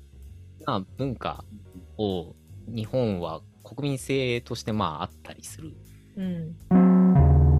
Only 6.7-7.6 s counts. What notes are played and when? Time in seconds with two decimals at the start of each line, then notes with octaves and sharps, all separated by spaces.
6.71 F#3 C4
7.15 D#2 C#3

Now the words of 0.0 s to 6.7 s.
な文化を日本は国民性としてまああったりするうん。